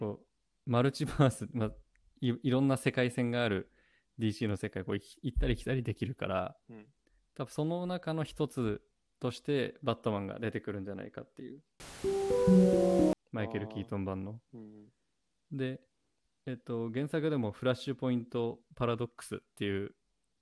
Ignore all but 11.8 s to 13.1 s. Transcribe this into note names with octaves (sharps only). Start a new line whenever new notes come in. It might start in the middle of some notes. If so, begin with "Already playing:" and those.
G4
B4
F#3
F4
D#4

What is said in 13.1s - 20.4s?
マイケル・キートン版の。うん。で、えっと、原作でもフラッシュポイントパラドックスっていう、